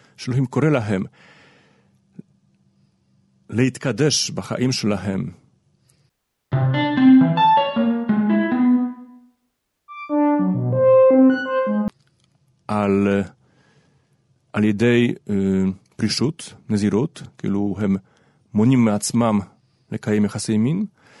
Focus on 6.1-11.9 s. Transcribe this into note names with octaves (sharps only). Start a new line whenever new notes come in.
C3
D4
C4
E3
A5
C#5
A#3
G#3
E4
B3
D6
D4
F#3
B2
C5
C4
F#6
C5
G#3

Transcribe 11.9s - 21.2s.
על, על ידי פרישות, נזירות, כאילו הם מונעים מעצמם לקיים יחסי מין,